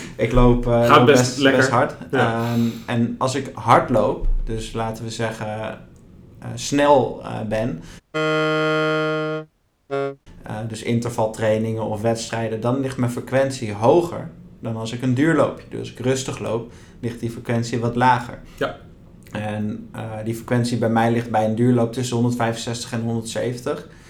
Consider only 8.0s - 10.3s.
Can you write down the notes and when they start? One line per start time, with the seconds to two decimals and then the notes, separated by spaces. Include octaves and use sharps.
8.15 D#3
9.91 C#3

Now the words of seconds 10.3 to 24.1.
eh, dus intervaltrainingen of wedstrijden, dan ligt mijn frequentie hoger dan als ik een duurloopje doe. Als ik rustig loop, ligt die frequentie wat lager. Ja. En eh, die frequentie bij mij ligt bij een duurloop tussen 165 en 170.